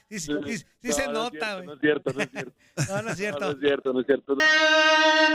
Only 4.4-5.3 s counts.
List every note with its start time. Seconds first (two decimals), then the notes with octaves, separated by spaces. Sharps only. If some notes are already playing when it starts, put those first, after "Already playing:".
Already playing: D#4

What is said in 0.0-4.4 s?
Sí, sí, sí, sí No, se no es nota, cierto, güey. No es cierto, no es cierto. No, no es cierto. no es cierto, no es cierto.